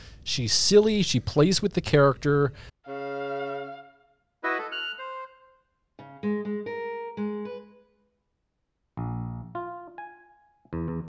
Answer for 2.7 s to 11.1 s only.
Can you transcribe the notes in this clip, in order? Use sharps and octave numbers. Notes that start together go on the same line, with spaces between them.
C#3 F5
E4 F#4 B4 D#5 E5
A4
F6 F#6
C5
C#3
G#3
G#3
A#4
G#3
B4
A#1
F4
G#5
E2
E2